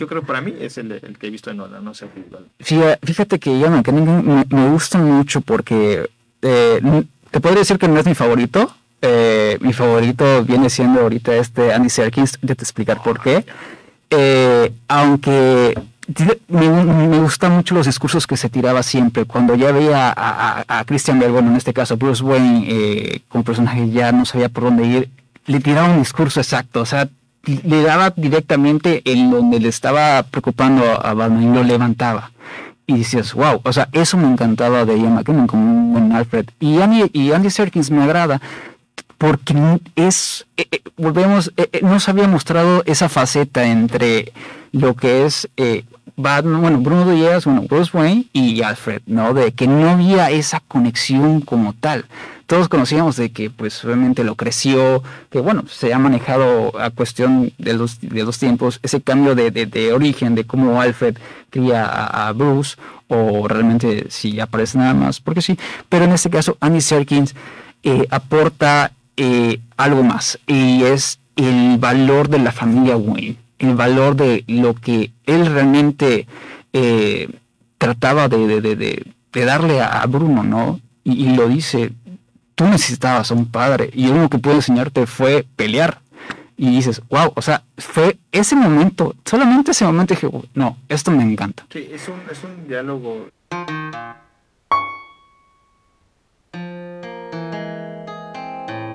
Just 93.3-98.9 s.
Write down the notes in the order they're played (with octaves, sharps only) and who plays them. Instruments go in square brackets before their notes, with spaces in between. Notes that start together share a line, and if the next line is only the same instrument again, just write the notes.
[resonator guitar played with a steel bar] F3
D#3
A#2
[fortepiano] C#6
[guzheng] F3
A#3
E3
G#3
G#4
C4
A2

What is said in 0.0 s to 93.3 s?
yo creo que para mí es el, el que he visto en Nolan, no sé. igual. Fíjate, que McKellen me, me gusta mucho porque eh, te podría decir que no es mi favorito. Eh, mi favorito viene siendo ahorita este Andy Serkis, de te explicar por qué. Eh, aunque me, me gustan mucho los discursos que se tiraba siempre. Cuando ya veía a, a- a Christian Bale, bueno, en este caso Bruce Wayne, eh, como personaje ya no sabía por dónde ir, le tiraba un discurso exacto. O sea, le daba directamente en donde le estaba preocupando a Batman y lo levantaba. Y decías, wow, o sea, eso me encantaba de Ian McKellen como un buen Alfred. Y Andy, y Andy Serkins me agrada porque es, eh, eh, volvemos, eh, eh, no se había mostrado esa faceta entre lo que es Batman, bueno, Bruno Díaz, bueno, Bruce Wayne y Alfred, ¿no? De que no había esa conexión como tal. Todos conocíamos de que, pues, obviamente lo creció, que, bueno, se ha manejado a cuestión de los, de los tiempos, ese cambio de, de- origen, de cómo Alfred cría a, Bruce, o realmente si aparece nada más, porque sí. Pero en este caso, Andy Serkins aporta eh, algo más y es el valor de la familia Wayne, el valor de lo que él realmente eh, trataba de, de- de- de- de darle a Bruno, ¿no? Y, y lo dice, tú necesitabas a un padre y lo único que pude enseñarte fue pelear. Y dices, wow, o sea, fue ese momento, solamente ese momento dije, no, esto me encanta. Sí, es un, es un diálogo,